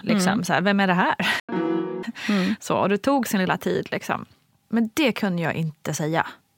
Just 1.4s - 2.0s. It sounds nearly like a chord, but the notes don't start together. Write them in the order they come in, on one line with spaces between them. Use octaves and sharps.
A#3 F#3 E3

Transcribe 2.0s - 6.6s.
Mm. Så, och det tog sin lilla tid. Liksom. Men det kunde jag inte säga